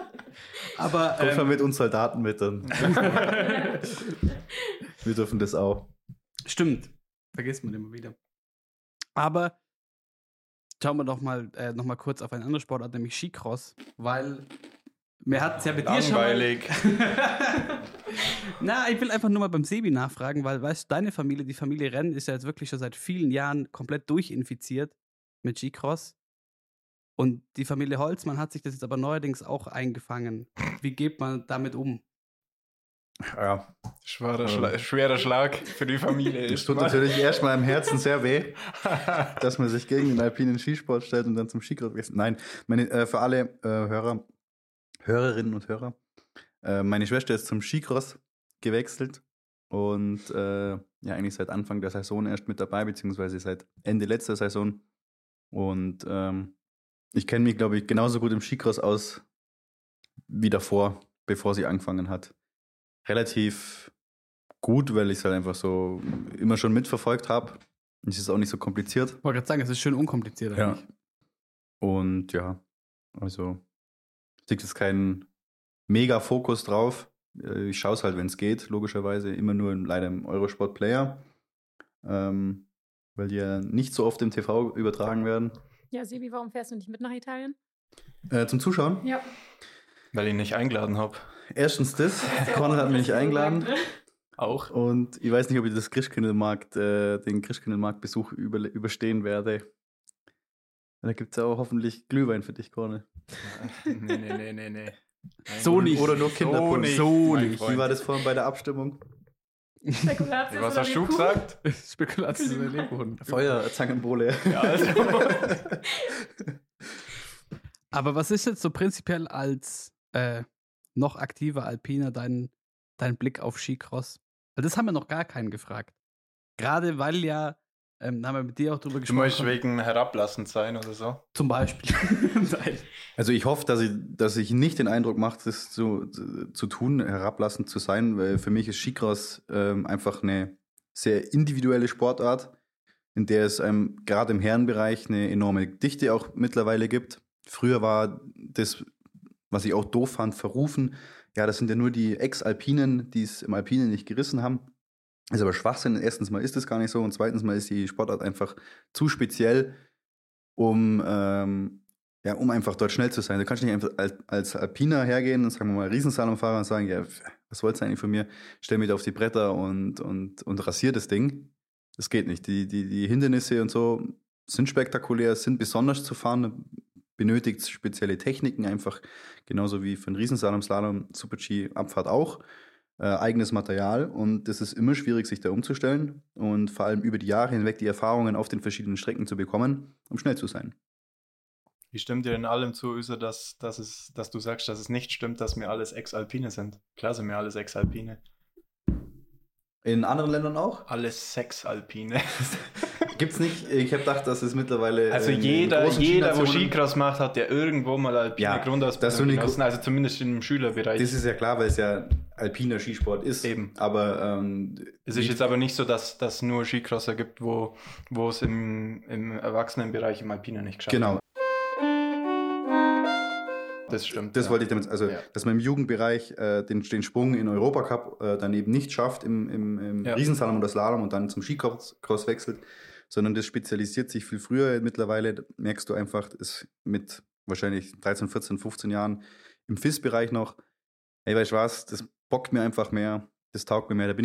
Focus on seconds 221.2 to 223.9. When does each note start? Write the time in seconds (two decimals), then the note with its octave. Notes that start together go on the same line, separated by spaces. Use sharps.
221.37 C5
221.79 D4
222.25 F#4
222.65 C4 D#4
223.06 F5
223.47 C5